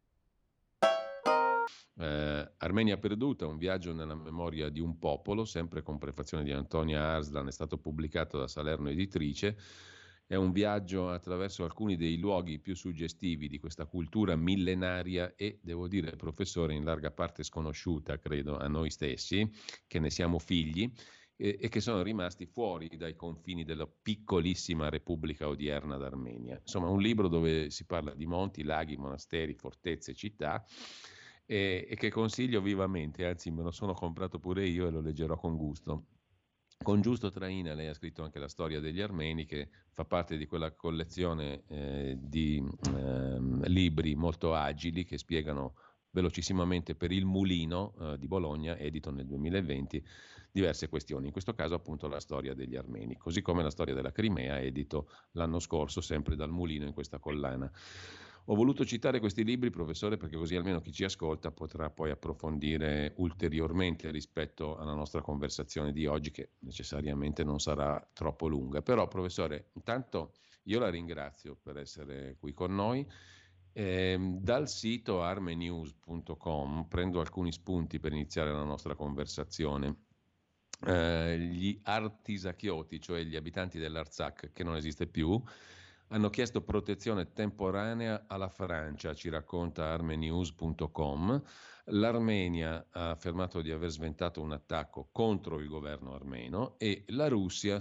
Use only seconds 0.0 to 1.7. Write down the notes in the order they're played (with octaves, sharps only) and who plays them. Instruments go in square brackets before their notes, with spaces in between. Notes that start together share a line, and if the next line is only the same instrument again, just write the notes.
[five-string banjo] C#5 E5 G5
[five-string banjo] C4 D#5 [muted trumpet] A#4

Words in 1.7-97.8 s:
Eh, Armenia perduta, un viaggio nella memoria di un popolo, sempre con prefazione di Antonia Arslan, è stato pubblicato da Salerno Editrice è un viaggio attraverso alcuni dei luoghi più suggestivi di questa cultura millenaria e, devo dire, professore, in larga parte sconosciuta, credo, a noi stessi, che ne siamo figli e, e che sono rimasti fuori dai confini della piccolissima Repubblica odierna d'Armenia. Insomma, un libro dove si parla di monti, laghi, monasteri, fortezze, città e, e che consiglio vivamente, anzi me lo sono comprato pure io e lo leggerò con gusto. Con Giusto Traina lei ha scritto anche la storia degli armeni che fa parte di quella collezione eh, di eh, libri molto agili che spiegano velocissimamente per il Mulino eh, di Bologna, edito nel 2020, diverse questioni, in questo caso appunto la storia degli armeni, così come la storia della Crimea, edito l'anno scorso sempre dal Mulino in questa collana. Ho voluto citare questi libri, professore, perché così almeno chi ci ascolta potrà poi approfondire ulteriormente rispetto alla nostra conversazione di oggi, che necessariamente non sarà troppo lunga. Però, professore, intanto io la ringrazio per essere qui con noi. Eh, dal sito armenews.com prendo alcuni spunti per iniziare la nostra conversazione. Eh, gli artisachioti, cioè gli abitanti dell'Arzak, che non esiste più, hanno chiesto protezione temporanea alla Francia, ci racconta armenews.com. L'Armenia ha affermato di aver sventato un attacco contro il governo armeno e la Russia